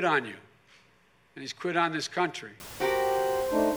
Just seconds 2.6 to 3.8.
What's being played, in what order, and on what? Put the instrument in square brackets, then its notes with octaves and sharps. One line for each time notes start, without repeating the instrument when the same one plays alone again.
[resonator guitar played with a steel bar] F#4 G4 A#4 [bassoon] C5
[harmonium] A3 D4 D#4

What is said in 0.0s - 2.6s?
on you. And he's quit on this country.